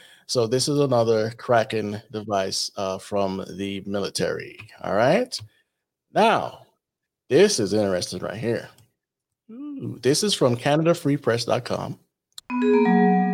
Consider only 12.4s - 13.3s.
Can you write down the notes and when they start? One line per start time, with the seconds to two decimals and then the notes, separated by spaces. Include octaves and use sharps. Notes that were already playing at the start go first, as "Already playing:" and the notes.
12.50 B3
12.62 G#4
12.74 A#3
12.85 F#3